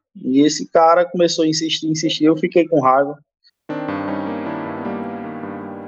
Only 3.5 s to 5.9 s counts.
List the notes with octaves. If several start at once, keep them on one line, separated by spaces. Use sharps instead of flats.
D#3 C4 D4
G2
G3 C#4 D#4
A#3
D#3 D4 E4
G2
B3
G3 A#3
A#3
D#3
G2
G3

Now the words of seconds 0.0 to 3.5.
E esse cara começou a insistir, insistir, eu fiquei com raiva.